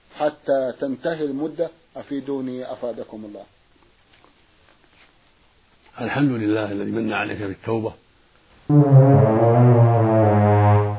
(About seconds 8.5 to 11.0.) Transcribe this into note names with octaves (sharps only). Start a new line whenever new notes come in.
D3
C#3
C3
C#3
G#2
A2
A#2
B2
A#2
A2
G#2